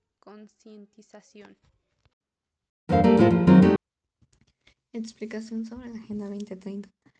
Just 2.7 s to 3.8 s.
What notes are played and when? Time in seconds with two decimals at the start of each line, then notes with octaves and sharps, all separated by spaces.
2.89 E2 G2 D3 A#3 C5 F5
3.04 G3 A3 A#3
3.18 A2 G#3 E4 F4 C5
3.30 F3
3.47 D#3 F#3 G#3 C4 F4
3.62 G#3 A3 D4 D#4 F#4 G4